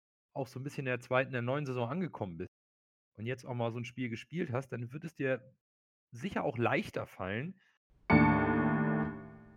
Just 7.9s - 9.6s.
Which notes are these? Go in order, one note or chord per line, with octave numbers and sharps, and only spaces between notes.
D#2 A2 D4 A5 C#7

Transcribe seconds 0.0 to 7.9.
auch so ein bisschen in der zweiten, der neuen Saison angekommen bist und jetzt auch mal so ein Spiel gespielt hast, dann wird es dir sicher auch leichter fallen,